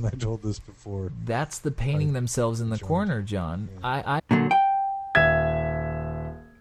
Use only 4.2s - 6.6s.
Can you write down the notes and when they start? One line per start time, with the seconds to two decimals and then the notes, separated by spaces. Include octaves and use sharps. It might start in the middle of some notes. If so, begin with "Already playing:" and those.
4.31 A#2 D3 F#3
4.51 G5
5.15 D#1 E5 G#6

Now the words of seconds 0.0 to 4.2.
I told this before? That's the painting I themselves in the corner, John. Yeah. I,